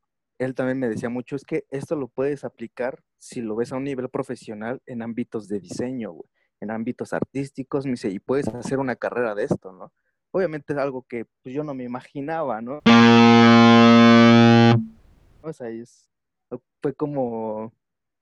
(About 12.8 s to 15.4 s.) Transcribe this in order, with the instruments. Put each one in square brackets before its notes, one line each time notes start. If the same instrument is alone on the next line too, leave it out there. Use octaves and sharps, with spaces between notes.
[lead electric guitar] A#2 A#3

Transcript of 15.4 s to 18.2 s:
O sea, es, fue como,